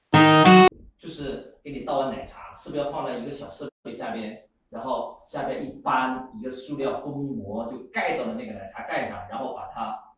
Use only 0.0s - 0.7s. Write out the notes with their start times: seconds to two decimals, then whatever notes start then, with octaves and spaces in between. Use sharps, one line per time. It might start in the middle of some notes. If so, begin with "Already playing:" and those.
0.14 D#3 D#4
0.45 F#3 F#4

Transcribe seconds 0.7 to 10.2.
就是给你倒完奶茶，是不是要放在一个小设备下边，然后下边一搬一个塑料封膜就盖到了那个奶茶盖上，然后把它